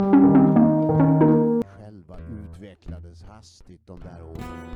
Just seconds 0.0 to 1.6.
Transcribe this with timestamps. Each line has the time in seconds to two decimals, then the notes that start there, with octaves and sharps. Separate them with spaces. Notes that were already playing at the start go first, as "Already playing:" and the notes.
Already playing: G3
0.13 C#4
0.23 D#3
0.35 C4
0.56 A#3 D#4
0.89 D#3
1.00 C#4
1.21 A#3 D#4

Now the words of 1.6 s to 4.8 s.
själva utvecklades hastigt de där åren.